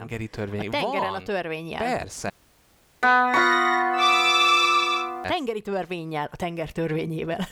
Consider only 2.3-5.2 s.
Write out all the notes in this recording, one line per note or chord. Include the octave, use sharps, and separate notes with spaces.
B3
F4 B5 C#6 A#6
D6 E6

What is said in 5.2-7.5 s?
A tengeri törvényjel, a tenger törvényével.